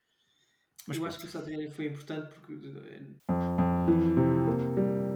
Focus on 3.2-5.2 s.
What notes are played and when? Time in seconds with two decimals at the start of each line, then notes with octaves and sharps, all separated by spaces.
3.29 F2
3.58 F2
3.88 E3
4.17 C3
4.47 A#3
4.77 G3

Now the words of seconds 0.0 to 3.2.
mas eu pronto. acho que o Satriani foi importante porque eh,